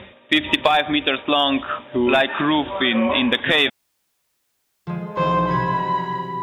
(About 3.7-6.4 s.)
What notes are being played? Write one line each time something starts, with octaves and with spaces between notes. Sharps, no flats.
F3 G#3
B1 E3 C5
C3 F#4 B5 G#6